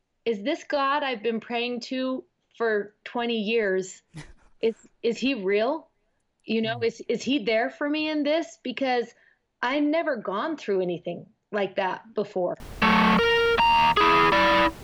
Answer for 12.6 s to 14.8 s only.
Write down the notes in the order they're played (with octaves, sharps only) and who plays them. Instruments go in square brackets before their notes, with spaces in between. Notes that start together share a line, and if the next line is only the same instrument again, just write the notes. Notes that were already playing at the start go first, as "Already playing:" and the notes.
[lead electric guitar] F#3 A3
A#4
D#2 A#5
E4 G#4
E4 D5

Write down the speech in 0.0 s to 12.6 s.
is this God I've been praying to for 20 years? Is is he real? You know, mm. is is he there for me in this because I've never gone through anything like that before.